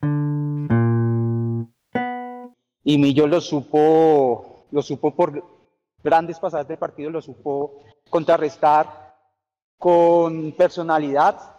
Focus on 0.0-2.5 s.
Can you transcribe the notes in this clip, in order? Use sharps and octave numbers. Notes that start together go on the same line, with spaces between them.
D3
A#2
B3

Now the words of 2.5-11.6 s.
Y Millo lo supo, lo supo por grandes pasadas de partido, lo supo contrarrestar con personalidad,